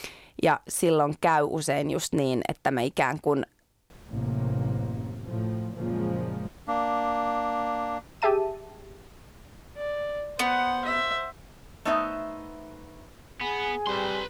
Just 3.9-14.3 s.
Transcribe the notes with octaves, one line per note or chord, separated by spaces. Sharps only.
A1 F#2 C3 A#3
A2 F3
F#2 A#2 C#3 F3 G#3 A#3
A#3 D4
G4 G#4 E5 A5 D#7
D5
B3 C5 F#5
E5
A3 B3 D#4 C5 E5
B3 G#4 G#5
G3 C4 B4 C6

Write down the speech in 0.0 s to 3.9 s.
Ja silloin käy usein just niin, että me ikään kuin